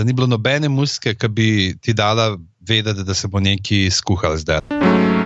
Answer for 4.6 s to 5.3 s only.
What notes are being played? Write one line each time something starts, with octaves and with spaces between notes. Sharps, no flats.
D4
G#2 F#3 A3 C#4